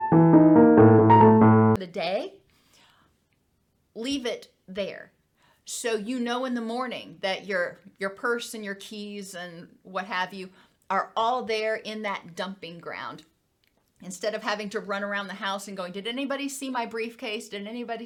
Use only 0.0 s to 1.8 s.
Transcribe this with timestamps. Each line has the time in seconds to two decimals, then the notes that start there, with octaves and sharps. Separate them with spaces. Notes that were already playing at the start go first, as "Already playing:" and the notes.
Already playing: A5
0.12 E3
0.33 D#4
0.56 A#3
0.77 A2
0.98 A2
1.10 A#5
1.21 A3 A5
1.41 A2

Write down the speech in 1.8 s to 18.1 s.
the day. Leave it there. So you know in the morning that your your purse and your keys and what have you are all there in that dumping ground instead of having to run around the house and going, Did anybody see my briefcase? Did anybody